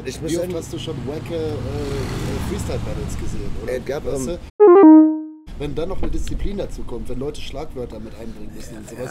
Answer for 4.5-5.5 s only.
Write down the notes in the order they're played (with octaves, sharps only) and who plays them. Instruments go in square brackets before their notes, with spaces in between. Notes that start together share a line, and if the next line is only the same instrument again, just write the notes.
[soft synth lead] G#4
F4
G4
D#4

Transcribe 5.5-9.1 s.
Wenn dann noch eine Disziplin dazu kommt, wenn Leute Schlagwörter mit einbringen müssen und sowas,